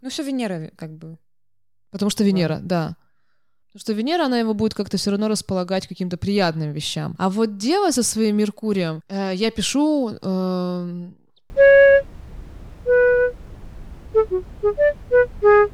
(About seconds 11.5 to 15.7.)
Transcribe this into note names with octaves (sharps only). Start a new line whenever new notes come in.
C#5
B4
A4
F#4
G#4
D5
B4
G#4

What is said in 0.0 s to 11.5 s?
Ну, все Венера как бы. Потому что Венера, да. Потому что Венера, она его будет как-то все равно располагать каким-то приятным вещам. А вот Дева со своим Меркурием, э, я пишу э,